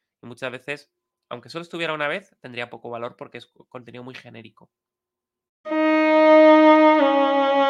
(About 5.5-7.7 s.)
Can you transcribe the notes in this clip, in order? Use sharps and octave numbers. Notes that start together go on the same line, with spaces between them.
D#4
C#4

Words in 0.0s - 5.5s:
Y muchas veces, aunque solo estuviera una vez, tendría poco valor porque es contenido muy genérico.